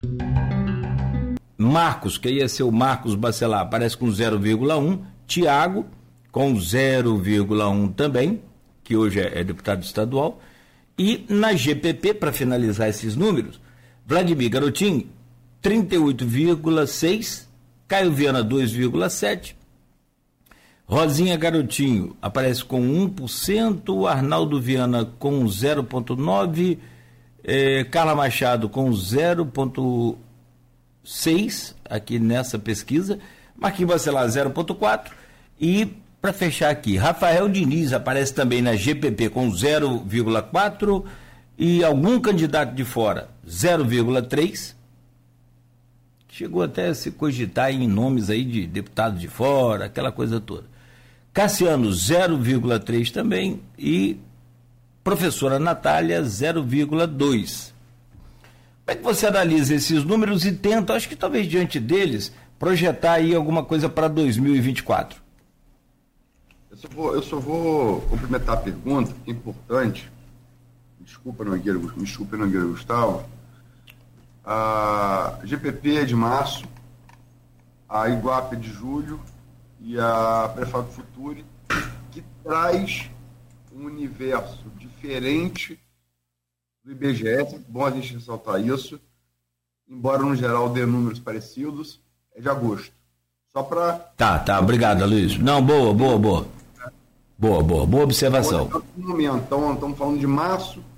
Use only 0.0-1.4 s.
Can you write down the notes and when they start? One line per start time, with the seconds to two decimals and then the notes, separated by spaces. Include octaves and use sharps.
0.03 B2
0.19 C2
0.35 C2
0.51 G3
0.67 B2
0.83 C2
0.98 C2
1.14 B3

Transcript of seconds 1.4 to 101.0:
Marcos, que ia ser o Marcos Bacelar, aparece com 0,1, Tiago, com 0,1 também, que hoje é, é deputado estadual, e na GPP, para finalizar esses números, Vladimir Garotinho, 38,6, Caio Viana 2,7%. Rosinha Garotinho aparece com 1%, Arnaldo Viana com 0,9%, eh, Carla Machado com 0,6% aqui nessa pesquisa, Marquinhos Bacelar 0,4% e para fechar aqui, Rafael Diniz aparece também na GPP com 0,4% e algum candidato de fora 0,3%. Chegou até a se cogitar em nomes aí de deputados de fora, aquela coisa toda. Cassiano 0,3 também e professora Natália 0,2. Como é que você analisa esses números e tenta, acho que talvez diante deles, projetar aí alguma coisa para 2024? Eu só, vou, eu só vou complementar a pergunta, que é importante. Desculpa, Nogueira, me desculpe, Nogueira Gustavo. A GPP é de março, a Iguape é de julho e a Prefab Future, que traz um universo diferente do IBGE, bom a gente ressaltar isso, embora no geral dê números parecidos, é de agosto. Só para. Tá, tá, obrigado, Luiz. Não, boa, boa, boa. Boa, boa, boa observação. Momento, então, estamos falando de março,